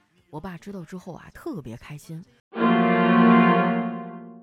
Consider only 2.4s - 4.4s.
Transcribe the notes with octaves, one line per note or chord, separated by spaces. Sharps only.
F3 F#3 A3 A#3 F4 G4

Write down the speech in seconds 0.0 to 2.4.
我爸知道之后啊，特别开心，